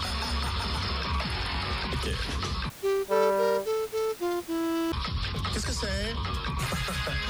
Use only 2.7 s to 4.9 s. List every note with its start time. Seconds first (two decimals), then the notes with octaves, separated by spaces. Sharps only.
2.83 G4
3.10 G3 A4
3.38 A#4
3.65 A4
3.92 A4
4.20 F4
4.48 E4